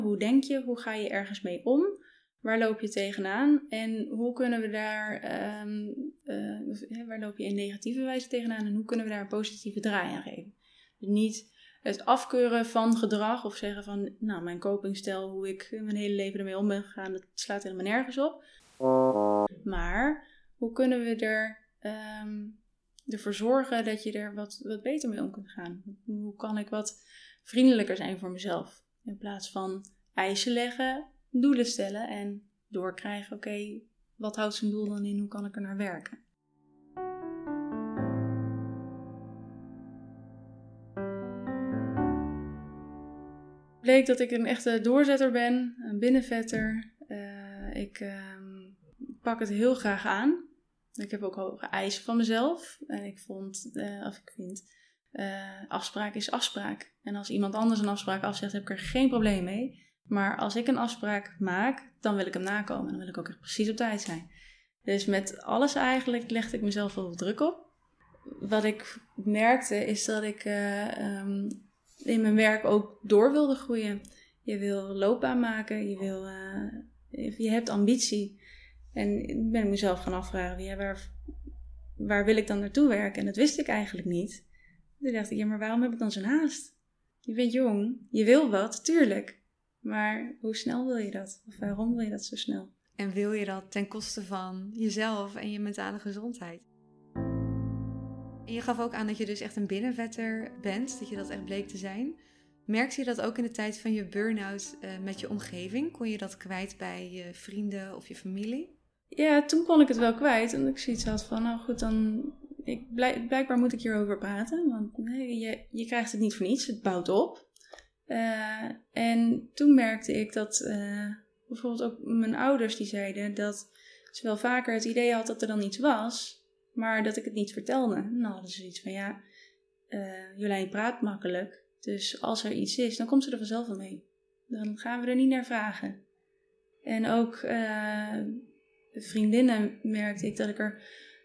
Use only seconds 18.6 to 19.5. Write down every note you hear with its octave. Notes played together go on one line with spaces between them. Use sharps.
C3
G#2